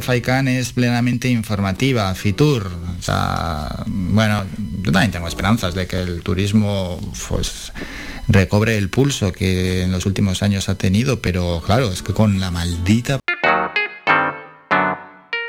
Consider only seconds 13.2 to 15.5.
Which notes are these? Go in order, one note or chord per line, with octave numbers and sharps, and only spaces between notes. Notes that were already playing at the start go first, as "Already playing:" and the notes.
F4
D#2 D#3 F#3 F#4
G#4
G2 D#3 G3 C4 A4
F#2 D3 F#3 B3 D4
A#4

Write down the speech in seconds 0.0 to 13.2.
FAICAN es plenamente informativa. Fitur. O sea, bueno, yo también tengo esperanzas de que el turismo pues, recobre el pulso que en los últimos años ha tenido, pero claro, es que con la maldita